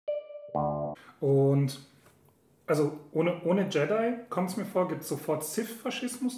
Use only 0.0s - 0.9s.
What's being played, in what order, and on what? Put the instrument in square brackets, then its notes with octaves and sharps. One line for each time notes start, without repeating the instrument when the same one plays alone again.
[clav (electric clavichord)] D5
D2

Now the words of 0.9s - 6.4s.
Und also ohne, ohne Jedi, kommt es mir vor, gibt es sofort Sith-Faschismus.